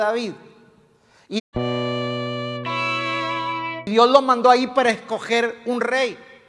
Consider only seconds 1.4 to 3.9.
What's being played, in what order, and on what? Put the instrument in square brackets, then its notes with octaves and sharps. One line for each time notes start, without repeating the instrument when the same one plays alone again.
[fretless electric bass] B2 [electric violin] D5
[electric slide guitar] E4 [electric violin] C#5 E6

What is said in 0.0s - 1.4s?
David. Y